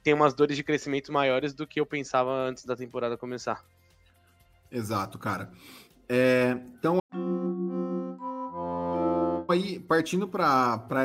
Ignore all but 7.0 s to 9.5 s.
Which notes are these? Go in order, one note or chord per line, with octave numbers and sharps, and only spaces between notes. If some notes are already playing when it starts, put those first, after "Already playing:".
F#3 C4 C#4 F4
C4
C4 B5
F2 F3
E4 D5 E6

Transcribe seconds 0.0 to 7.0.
tem umas dores de crescimento maiores do que eu pensava antes da temporada começar. Exato, cara. É, então